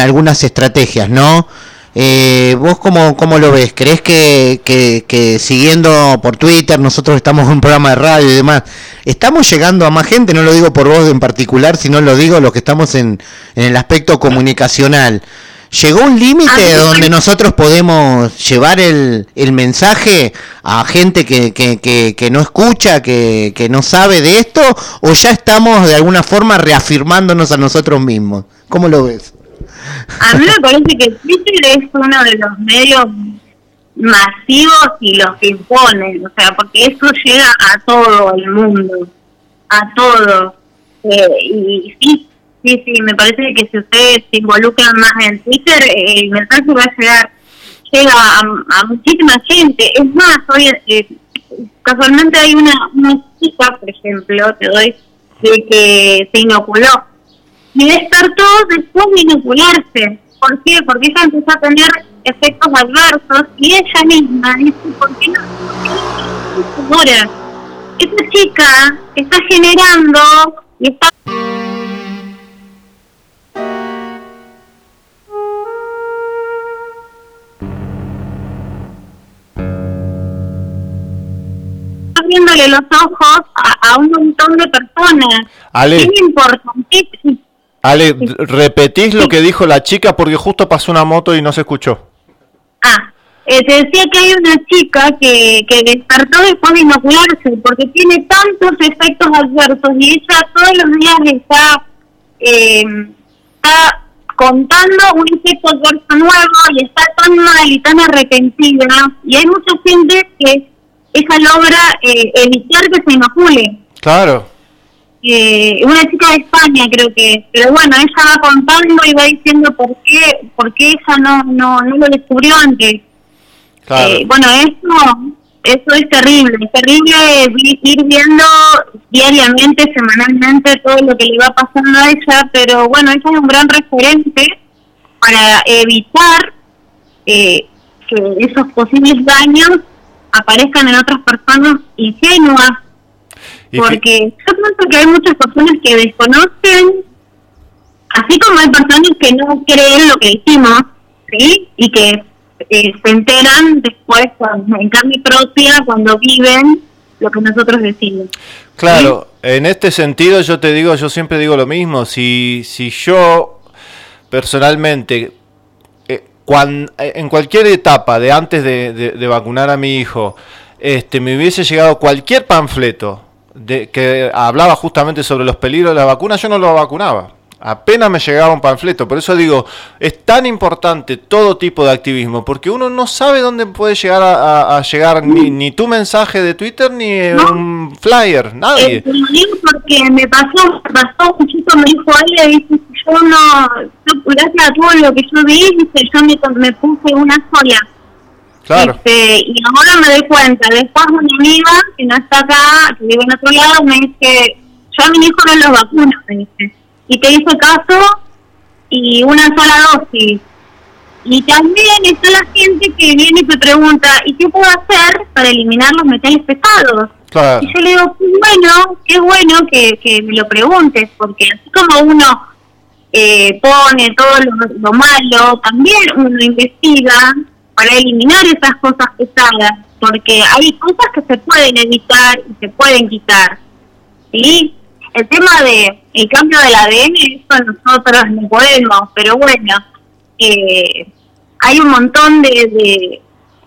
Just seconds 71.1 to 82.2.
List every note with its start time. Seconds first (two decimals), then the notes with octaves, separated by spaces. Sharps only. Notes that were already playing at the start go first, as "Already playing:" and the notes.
71.28 G3 A#3 A#4 C#6 D6
73.55 A#3 F#4 G4 D#5 E5
75.30 G#4
75.65 A#4
77.62 F1 G2
79.56 G1 F#2